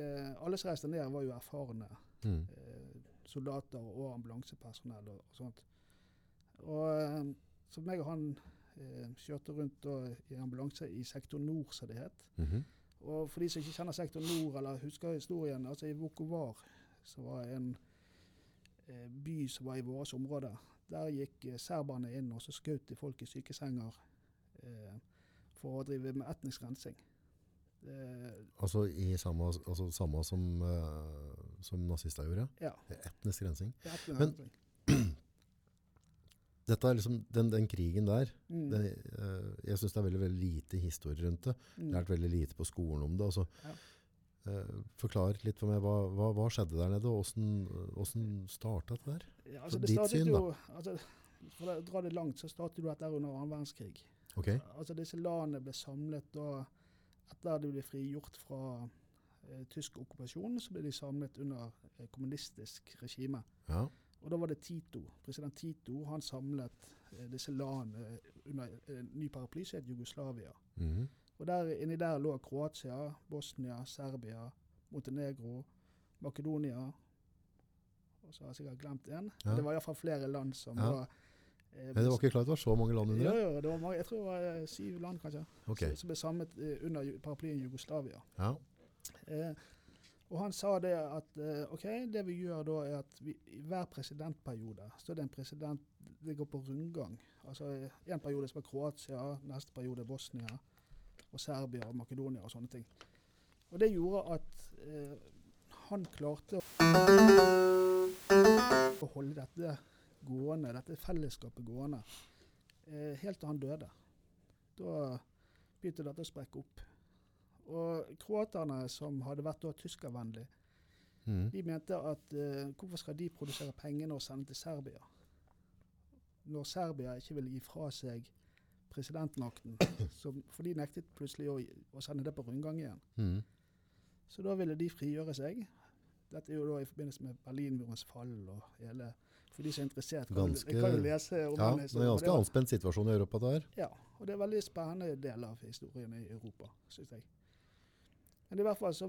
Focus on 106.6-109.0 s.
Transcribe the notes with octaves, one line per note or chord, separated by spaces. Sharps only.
E3
F#3
G3
A3
G3
F#3
G3
A3
B3
C3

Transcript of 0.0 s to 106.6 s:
eh, alle som reiste ned, var jo erfarne Mm. Soldater og ambulansepersonell og, og sånt. Og eh, så meg og han eh, kjørte rundt da, i ambulanse i sektor nord, som det het. Mhm. Og for de som ikke kjenner sektor nord, eller husker historien, altså i Vukovar, som var en eh, by som var i vårt område, der gikk eh, serberne inn og så skjøt de folk i sykesenger eh, for å drive med etnisk rensing. Eh, Altså i samme, altså samme som, uh, som nazister gjorde? ja, Etnisk rensing. Men- Dette er liksom, den, den krigen der, Mm, det, uh, jeg synes det er veldig, veldig lite historie rundt det. mm. Lært veldig lite på skolen om det. Altså, Ja. uh, forklar litt for meg, hva, hva, hva skjedde der nede, og hvordan, hvordan startet det der? Ja, altså det ditt syn, jo, altså, For å dra det langt, så startet jo dette under annen verdenskrig. Okay. Altså Disse landene ble samlet da Etter at de ble frigjort fra eh, tysk okkupasjon, så ble de samlet under eh, kommunistisk regime. Ja. Og da var det Tito, president Tito, han samlet eh, disse landene under en ny paraply som het Jugoslavia. Mhm. Og der, inni der lå Kroatia, Bosnia, Serbia, Montenegro, Makedonia Og så har jeg sikkert glemt en. Ja. Det var iallfall flere land som Ja. var eh, Men det var ikke klart det var så mange land under det? Jo, jo, det var mange, jeg tror det var eh, syv land, kanskje, okay. som- ble samlet eh, under paraplyen Jugoslavia. Ja. Eh, og han sa det at eh, OK, det vi gjør da, er at vi, i hver presidentperiode så er det en president Det går på rundgang. Altså eh, en periode som er Kroatia, neste periode er Bosnia, og Serbia og Makedonia og sånne ting. Og det gjorde at eh, han klarte